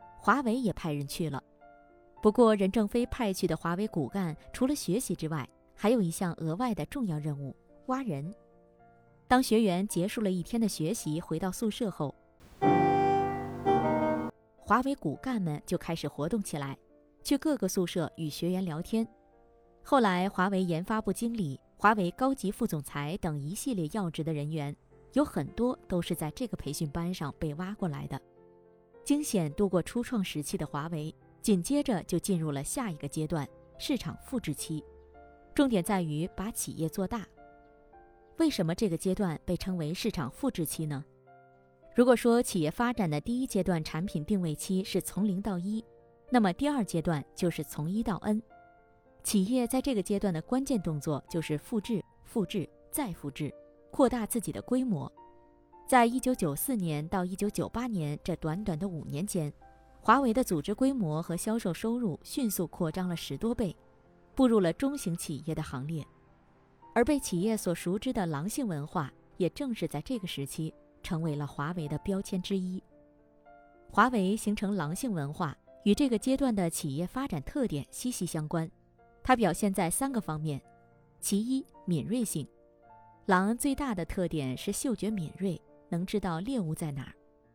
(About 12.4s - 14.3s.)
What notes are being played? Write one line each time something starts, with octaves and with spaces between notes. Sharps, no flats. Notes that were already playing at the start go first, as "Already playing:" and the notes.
G1 G2 F3 G4
F1 D#2 D#3 G4
D#4
D#4